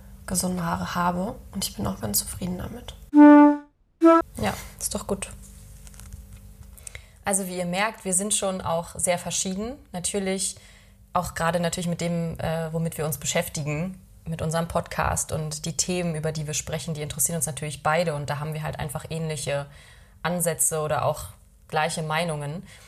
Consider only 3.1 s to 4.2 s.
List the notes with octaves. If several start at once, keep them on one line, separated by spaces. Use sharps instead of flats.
D4
E4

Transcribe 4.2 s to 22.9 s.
Ja, ist doch gut. Also wie ihr merkt, wir sind schon auch sehr verschieden. Natürlich auch gerade natürlich mit dem, äh, womit wir uns beschäftigen, mit unserem Podcast und die Themen, über die wir sprechen, die interessieren uns natürlich beide und da haben wir halt einfach ähnliche Ansätze oder auch gleiche Meinungen.